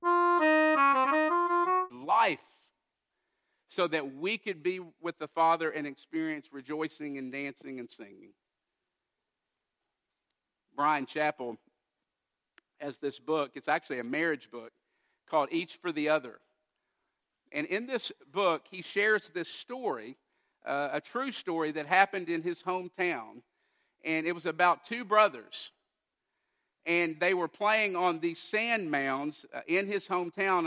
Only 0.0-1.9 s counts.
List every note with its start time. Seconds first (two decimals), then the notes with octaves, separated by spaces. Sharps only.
0.04 F4
0.40 D#4
0.76 C#4
0.94 C4
1.06 C#4
1.12 D#4
1.30 F4
1.48 F4
1.66 F#4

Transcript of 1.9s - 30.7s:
life so that we could be with the Father and experience rejoicing and dancing and singing. Bryan Chapell has this book, it's actually a marriage book called Each for the Other. And in this book, he shares this story, uh, a true story that happened in his hometown. And it was about two brothers and they were playing on these sand mounds uh, in his hometown